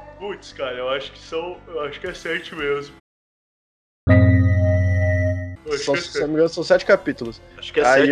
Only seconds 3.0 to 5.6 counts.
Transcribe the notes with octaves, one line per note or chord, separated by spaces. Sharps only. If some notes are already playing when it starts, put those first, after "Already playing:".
F#2 A2 C4 D#5 A#6 B6